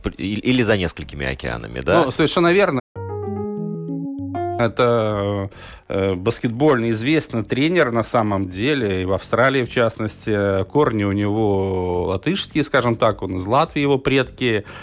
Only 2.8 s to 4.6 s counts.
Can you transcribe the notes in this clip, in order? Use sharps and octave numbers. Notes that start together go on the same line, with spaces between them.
G2 A#4
G#4
G#3 G4
G#4
E3
C#4
G2
F4